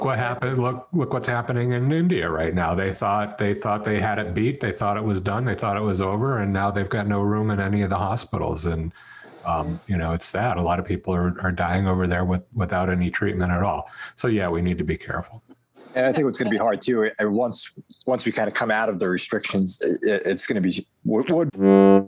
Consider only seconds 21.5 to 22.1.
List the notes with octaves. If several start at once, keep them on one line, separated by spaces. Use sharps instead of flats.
G2